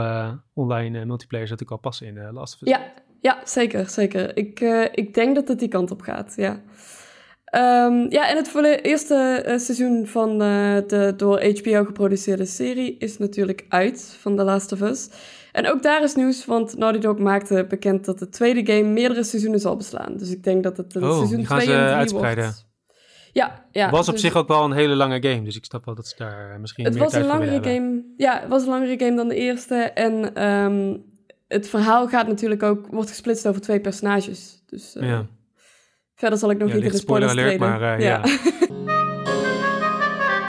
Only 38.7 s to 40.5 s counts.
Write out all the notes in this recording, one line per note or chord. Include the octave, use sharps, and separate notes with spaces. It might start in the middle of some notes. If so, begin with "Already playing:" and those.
Already playing: C#2 C#3 F#3
D#5
C3 F3 G#3 C#4 C#5
C5
C#5
D#5
D5
C#5
G4